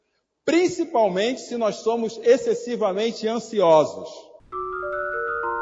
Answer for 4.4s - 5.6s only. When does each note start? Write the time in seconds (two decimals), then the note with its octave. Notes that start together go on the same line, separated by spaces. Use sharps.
4.52 F#4 D6 E6
4.72 D#6 F6
4.82 D5
4.92 E6 F#6
5.12 A#4 E6 F#6
5.27 D#6 F6
5.43 F4 A#5 C6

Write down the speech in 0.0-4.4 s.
Principalmente se nós somos excessivamente ansiosos.